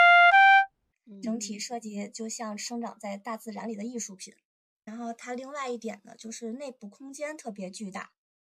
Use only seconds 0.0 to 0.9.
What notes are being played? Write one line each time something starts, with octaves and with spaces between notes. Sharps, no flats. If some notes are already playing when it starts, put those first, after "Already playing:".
Already playing: F5
G5